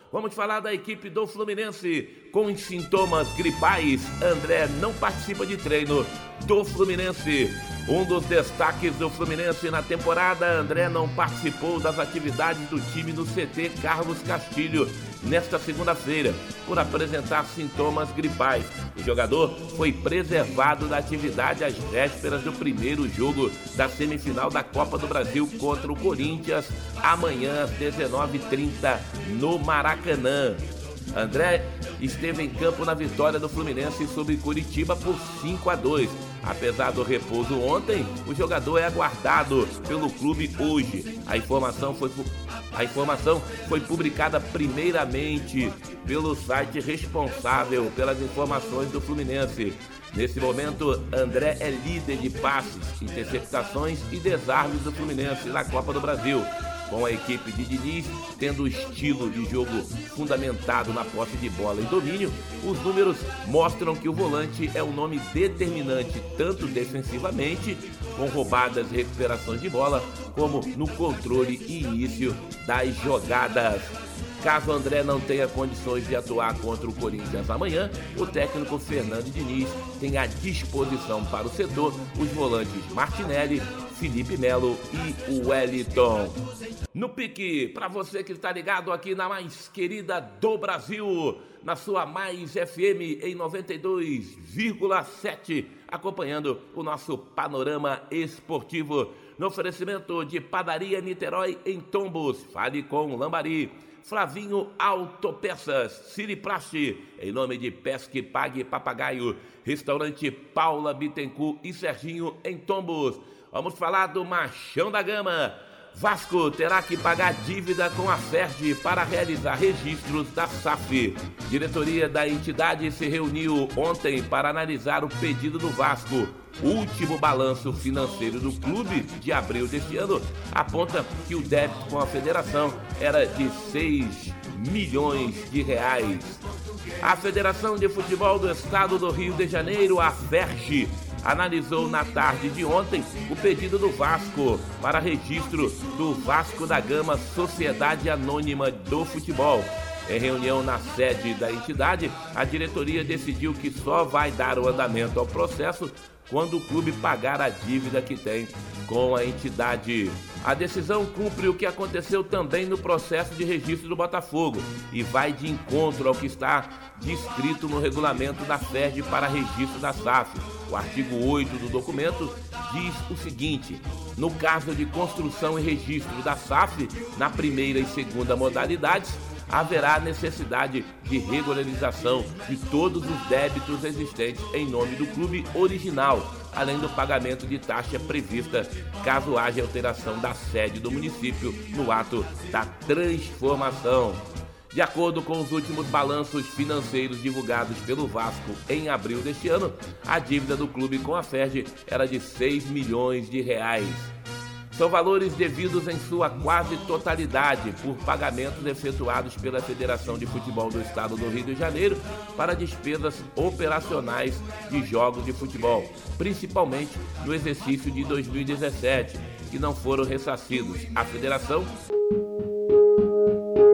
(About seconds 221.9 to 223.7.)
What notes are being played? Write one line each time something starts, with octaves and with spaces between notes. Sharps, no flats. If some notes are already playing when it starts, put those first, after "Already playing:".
Already playing: G#4
G#3
G#3
G#4
G#3
G#3
G#4